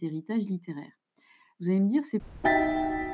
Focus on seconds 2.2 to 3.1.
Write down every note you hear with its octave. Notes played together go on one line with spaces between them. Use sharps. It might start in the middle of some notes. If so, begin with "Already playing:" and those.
D#4 F#4 E5 G5 A6 B6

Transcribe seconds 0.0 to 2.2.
héritage littéraire. Vous allez me dire, c'est